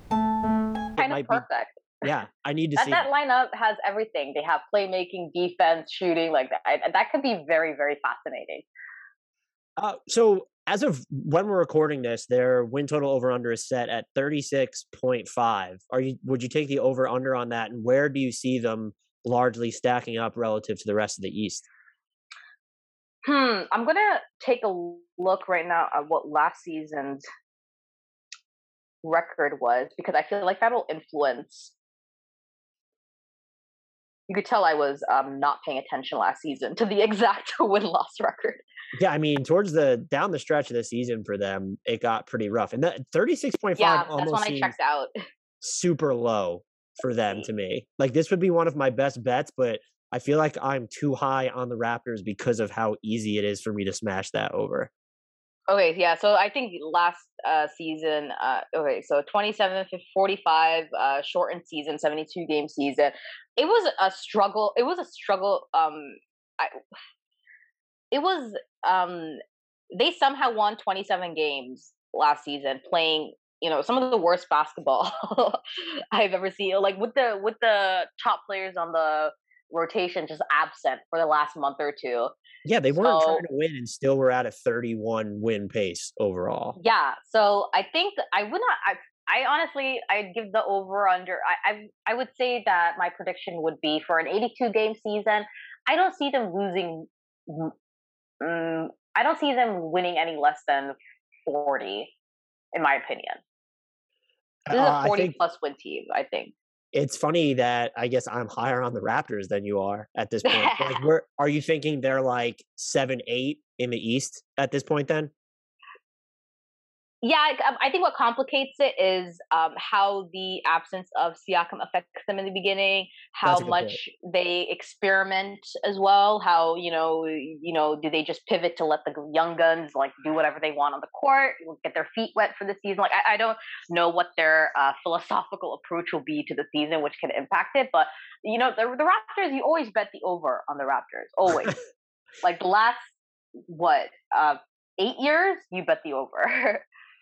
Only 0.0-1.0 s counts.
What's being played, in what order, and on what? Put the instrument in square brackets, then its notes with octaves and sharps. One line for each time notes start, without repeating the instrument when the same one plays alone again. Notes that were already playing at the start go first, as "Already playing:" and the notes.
[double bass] A3 [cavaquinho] A5
[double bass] A3
[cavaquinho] G#5